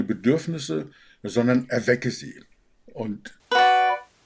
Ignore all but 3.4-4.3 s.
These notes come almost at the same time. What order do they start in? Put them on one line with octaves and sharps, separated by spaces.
B4 F#4 D5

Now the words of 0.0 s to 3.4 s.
Bedürfnisse, sondern erwecke sie. Und